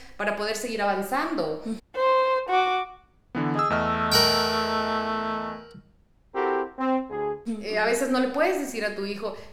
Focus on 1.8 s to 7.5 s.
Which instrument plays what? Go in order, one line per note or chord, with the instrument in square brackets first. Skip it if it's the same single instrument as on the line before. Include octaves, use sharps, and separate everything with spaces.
[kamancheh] C5
F#4 D6
[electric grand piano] D3 E3 B3
[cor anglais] G#4 [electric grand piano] D#5 E6
[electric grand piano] E2 D#5 F6 [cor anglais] A3
[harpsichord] A#4 F#5 G5
[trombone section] C4 E4 F#4 G4 A4 A#4
C4
D2 G#4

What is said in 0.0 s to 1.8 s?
para poder seguir avanzando.